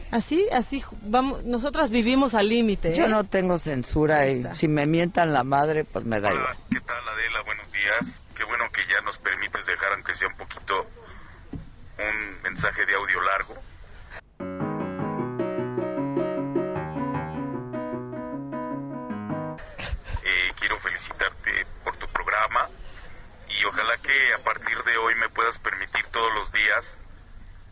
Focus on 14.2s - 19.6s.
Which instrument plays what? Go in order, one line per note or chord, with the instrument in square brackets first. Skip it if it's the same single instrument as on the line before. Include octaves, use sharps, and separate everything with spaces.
[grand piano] F#2
D#3 G#3 B3 D#4
F#2
D#3 G#3 B3 D#4
B2
F#3 D#4
B2
F#3 D#4
C#3
F#3 D#4
C#3
F#3 D#4
D#2
C#3 B3
D#2
C#3 B3
B2
B3 D#4
B2
B3 D#4
C#3
B3 D#4
C#3
B3 D#4
G#2
D#3 B3 D#4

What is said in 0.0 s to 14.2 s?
Así, así, vamos, nosotras vivimos al límite. ¿eh? Yo no tengo censura y si me mientan la madre, pues me da igual. ¿Qué tal Adela? Buenos días. Qué bueno que ya nos permites dejar aunque sea un poquito un mensaje de audio largo.